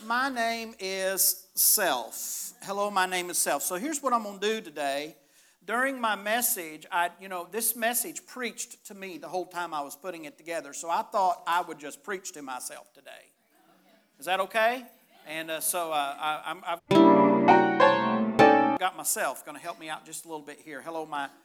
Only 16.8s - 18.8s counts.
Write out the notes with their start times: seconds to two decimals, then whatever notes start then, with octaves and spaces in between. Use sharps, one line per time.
16.91 C#3 G3 A#3 D4 E4
17.48 F#4 F#5 G5 A#5
17.80 C3 A3 A#3 C5 C#5 A5
18.39 C#4 D#4 A4 D5 G5 A5